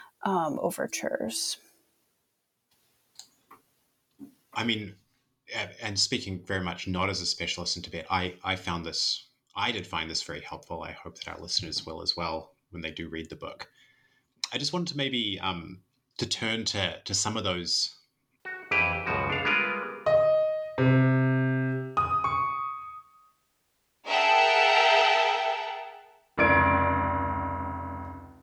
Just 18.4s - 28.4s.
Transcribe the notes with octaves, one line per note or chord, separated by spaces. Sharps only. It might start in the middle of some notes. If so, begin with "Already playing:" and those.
F#4
F2 E3 E4 G4 B4
C#2 F#2 B2 F3 F#4
D4 F5
G3 G#3 B3 F4 A#4 B4
D#5
C3
D#6
C#6
G#4 A#4 E5 F#5 G5 A5
F1 C#2 D5 G#6 D7